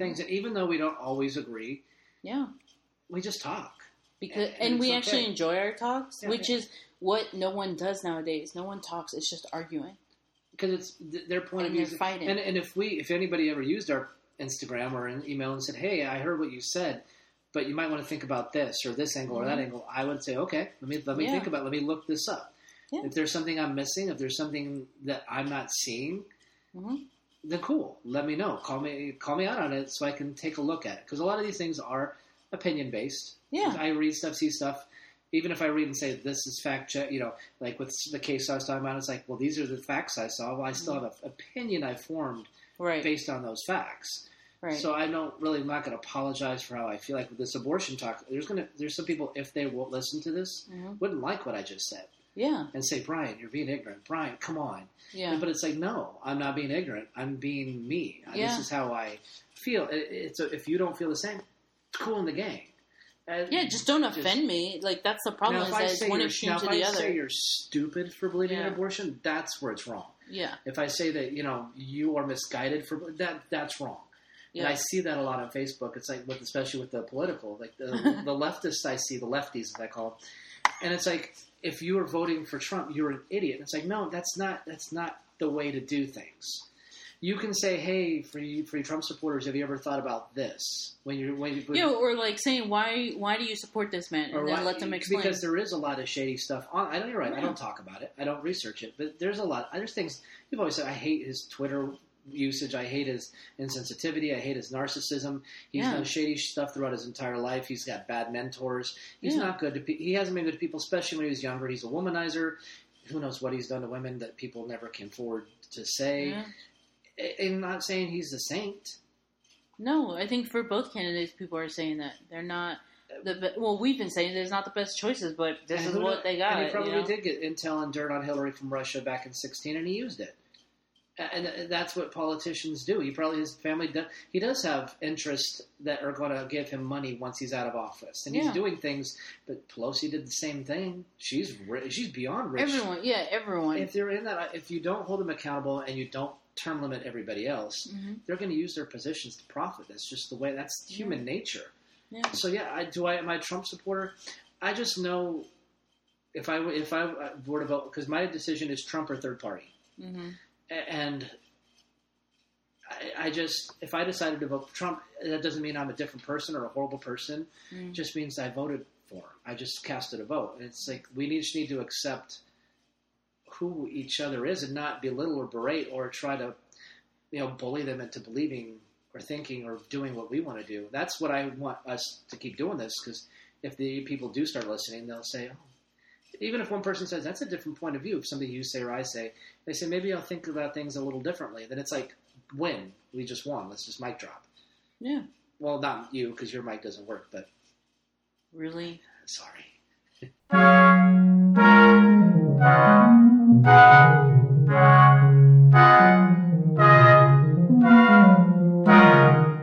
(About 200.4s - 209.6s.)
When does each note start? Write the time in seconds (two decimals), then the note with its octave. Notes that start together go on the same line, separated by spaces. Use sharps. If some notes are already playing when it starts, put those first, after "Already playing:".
200.52 F#3 C#4 G#4 C#5 F5
201.56 G#3 C#4 F4 A#4
202.08 G#3
202.21 F3
202.34 D#3
202.47 C#3
202.60 C#3 C#4 F4 B4 D#5 F#5
202.73 D#3
202.86 G#3
203.00 A#3
203.12 A#3
203.26 B3
203.39 A#3
203.52 B2
203.65 B2 D#4 G#4 B4 F#5
203.91 C#3
204.04 D#3
204.17 C#3
204.30 B2
204.43 C#3
204.56 D#3
204.69 C#3 G#3 C#4 G#4 C#5 F#5
205.21 C#3
205.73 B3 F4 G#4 D#5 F#5
205.99 F#3
206.26 F3
206.39 F3
206.52 D#3
206.64 D#3
206.77 C#3 B3 F4 G#4 D#5
206.96 B2
207.13 C#3
207.30 C#3
207.43 D#3
207.57 F3
207.69 B3
207.82 A#3 F#4 B4 F5
208.08 G#3
208.22 F#3
208.34 F3
208.60 F3
208.86 G#3 C#4 F4 A#4 D#5 F#5
208.99 F#3
209.06 D#3
209.13 C#3
209.26 D#3
209.39 D#3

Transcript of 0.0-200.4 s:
things. And even though we don't always agree, yeah, we just talk. Because And and we it's actually enjoy our talks, Yeah, which yeah. is what no one does nowadays. No one talks; it's just arguing. because it's th- their point And of view. fighting. And, and if we, if anybody ever used our Instagram or an email and said, "Hey, I heard what you said, but you might want to think about this or this angle or that Mhm. angle," I would say, "Okay, let me let me Yeah. think about. it. Let me look this up. If there's something I'm missing, if there's something that I'm not seeing." Mhm. Then cool. Let me know. Call me. Call me out on it so I can take a look at it. Because a lot of these things are opinion based. Yeah, I read stuff, see stuff. Even if I read and say this is fact check, you know, like with the case I was talking about, it's like, well, these are the facts I saw. Well, I still have an opinion I formed right, based on those facts. right. So I don't really, I'm not going to apologize for how I feel like with this abortion talk. There's gonna, there's some people if they won't listen to this, Mhm. wouldn't like what I just said yeah, and say, Brian, you're being ignorant. Brian, come on. yeah, But it's like, no, I'm not being ignorant. I'm being me. Yeah. This is how I feel. It, it's a, if you don't feel the same, it's cool in the gang. Yeah. Just don't just- offend me. Like that's the problem. now, Is if I say one you're, extreme now, to if the I other. say you're stupid for believing in abortion, that's where it's wrong. yeah, If I say that you know you are misguided for that, that's wrong. Yeah. And. I see that a lot on Facebook. It's like with especially with the political, like the, the leftists I see, the lefties as I call them, and it's like if you are voting for Trump, you're an idiot. It's like no, that's not that's not the way to do things. You can say, "Hey, for you, for you Trump supporters, have you ever thought about this?" When you're when you Yeah, or like saying why why do you support this man, and why- let them explain. Because there is a lot of shady stuff on. I don't. You're right. I don't talk about it. I don't research it. But there's a lot. There's things you've always say. I hate his Twitter usage. I hate his insensitivity. I hate his narcissism. He's Yeah. done shady stuff throughout his entire life. He's got bad mentors. He's Yeah. not good to. Pe- he hasn't been good to people, especially when he was younger. He's a womanizer. Who knows what he's done to women that people never can forward to say. Yeah. I'm not saying he's a saint. No, I think for both candidates, people are saying that they're not the be- well. We've been saying there's not the best choices, but this And is what they got. And he probably you know? did get intel and dirt on Hillary from Russia back in 16, and he used it. And and that's what politicians do. He probably his family does. He does have interests that are going to give him money once he's out of office, and he's Yeah. doing things. But Pelosi did the same thing. She's ri- she's beyond rich. Everyone, yeah, everyone. If they're in that, if you don't hold them accountable and you don't term limit everybody else, Mhm. they're going to use their positions to profit. That's just the way. That's human nature. Yeah. So yeah, I do. I am I a Trump supporter. I just know if I if I were to vote because my decision is Trump or third party, hmm and I, I just if I decided to vote for Trump, that doesn't mean I'm a different person or a horrible person. Mm. It just means I voted for him. I just casted a vote. And it's like we just need to accept who each other is and not belittle or berate or try to you know bully them into believing or thinking or doing what we want to do. That's what I want us to keep doing this because if the people do start listening, they'll say, oh, even if one person says that's a different point of view, if somebody you say or I say, they say maybe I'll think about things a little differently. Then it's like win. We just won. Let's just mic drop. Yeah, Well, not you because your mic doesn't work, but really, sorry.